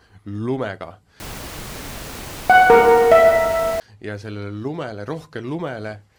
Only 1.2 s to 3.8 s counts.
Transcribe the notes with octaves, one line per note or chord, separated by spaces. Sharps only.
F#5
A#4
E5